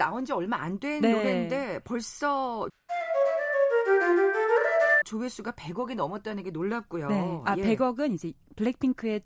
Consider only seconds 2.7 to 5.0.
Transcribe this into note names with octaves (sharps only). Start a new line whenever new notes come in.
F5
E5
C#5
E5
D5
C#5
A#4
G4
F4
G4
A4
A#4
D5
E5
D5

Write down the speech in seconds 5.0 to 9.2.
조회수가 100억이 넘었다는 게 놀랍고요. 네. 아, 예. 100억은 이제 블랙핑크의